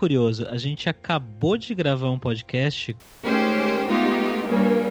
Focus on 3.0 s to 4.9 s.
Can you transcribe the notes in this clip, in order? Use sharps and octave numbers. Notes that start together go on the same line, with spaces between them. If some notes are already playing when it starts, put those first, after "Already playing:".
D#3 G#3 A3 C#4 G4 C5
G#3 A3 B3 D#4 F4 G4
G2 A#2 C#3 G3 A#3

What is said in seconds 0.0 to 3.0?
curioso, a gente acabou de gravar um podcast